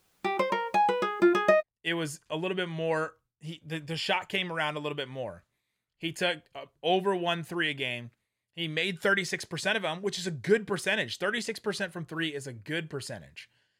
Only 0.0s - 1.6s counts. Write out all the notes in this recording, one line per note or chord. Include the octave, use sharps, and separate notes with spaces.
G4
C5
A#4
G#5
B4
G#4
F4
G#4
D#5